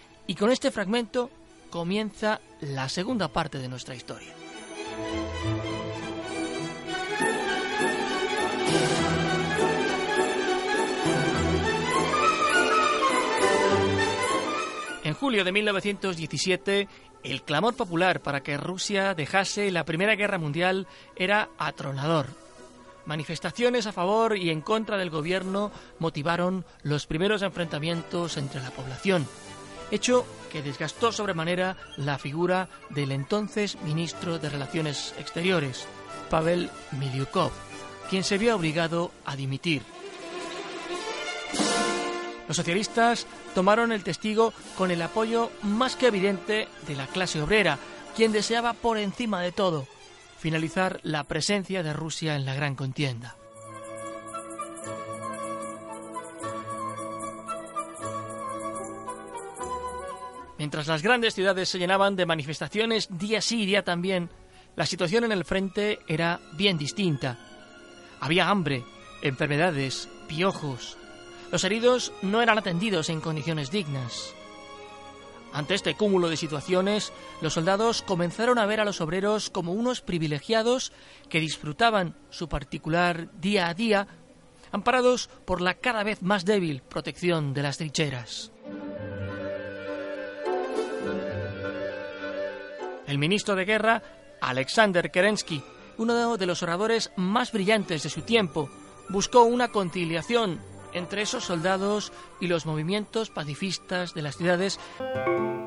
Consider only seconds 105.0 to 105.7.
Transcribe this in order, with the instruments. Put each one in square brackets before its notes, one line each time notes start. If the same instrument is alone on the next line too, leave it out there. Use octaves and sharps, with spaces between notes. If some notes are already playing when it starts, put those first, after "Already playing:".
Already playing: [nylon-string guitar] C4
C3
[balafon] F4
[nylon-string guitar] A3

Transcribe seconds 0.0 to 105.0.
y con este fragmento comienza la segunda parte de nuestra historia. En julio de 1917, el clamor popular para que Rusia dejase la Primera Guerra Mundial era atronador. Manifestaciones a favor y en contra del gobierno motivaron los primeros enfrentamientos entre la población, hecho que desgastó sobremanera la figura del entonces ministro de Relaciones Exteriores, Pavel Miliukov, quien se vio obligado a dimitir. Los socialistas tomaron el testigo con el apoyo más que evidente de la clase obrera, quien deseaba por encima de todo finalizar la presencia de Rusia en la gran contienda. Mientras las grandes ciudades se llenaban de manifestaciones día sí día también, la situación en el frente era bien distinta. Había hambre, enfermedades, piojos. Los heridos no eran atendidos en condiciones dignas. Ante este cúmulo de situaciones, los soldados comenzaron a ver a los obreros como unos privilegiados que disfrutaban su particular día a día, amparados por la cada vez más débil protección de las trincheras. El ministro de Guerra, Alexander Kerensky, uno de los oradores más brillantes de su tiempo, buscó una conciliación entre esos soldados y los movimientos pacifistas de las ciudades,